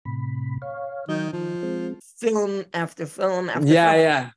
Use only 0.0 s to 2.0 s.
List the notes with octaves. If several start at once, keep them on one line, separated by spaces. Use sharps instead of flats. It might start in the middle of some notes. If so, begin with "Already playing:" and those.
A2 C3 B5
C#5 F5
D#3 F#3 D#5 G6
D#3 F3
G#3 C4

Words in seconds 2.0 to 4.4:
film after film after Yeah, film. yeah,